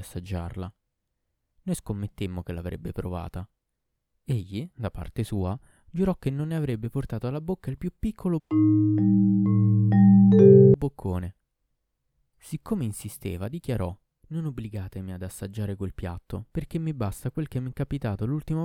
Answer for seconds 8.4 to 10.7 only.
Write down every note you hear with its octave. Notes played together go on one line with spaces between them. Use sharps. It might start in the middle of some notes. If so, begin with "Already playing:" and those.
A2 D#4
G3
A2
G3
A4
C3 G4